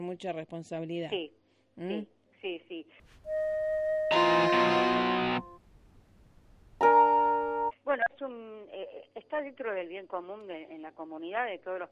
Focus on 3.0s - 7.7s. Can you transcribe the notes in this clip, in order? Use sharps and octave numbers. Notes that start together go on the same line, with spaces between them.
D#5
E3 F4 C5 A#5
B2 F#3
D4 A#4 G#5 A#5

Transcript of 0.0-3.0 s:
mucha responsabilidad. Sí, ¿Mm? Sí sí.